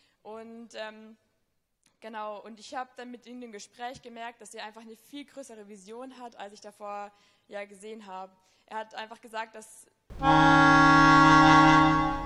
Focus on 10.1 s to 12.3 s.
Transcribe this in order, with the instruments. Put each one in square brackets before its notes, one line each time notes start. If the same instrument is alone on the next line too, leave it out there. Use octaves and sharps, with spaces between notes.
[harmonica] D#3 C#4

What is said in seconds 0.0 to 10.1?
Und ähm, genau, und ich habe dann mit ihm im Gespräch gemerkt, dass er einfach eine viel größere Vision hat, als ich davor ja gesehen habe. Er hat einfach gesagt, dass